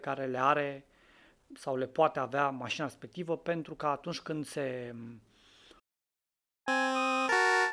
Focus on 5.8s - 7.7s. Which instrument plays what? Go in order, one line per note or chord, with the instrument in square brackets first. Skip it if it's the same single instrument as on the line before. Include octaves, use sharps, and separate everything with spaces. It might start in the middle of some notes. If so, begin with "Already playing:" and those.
[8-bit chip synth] C4 [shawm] G#5
[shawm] D#6
[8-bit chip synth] F#4 A#4 [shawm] A5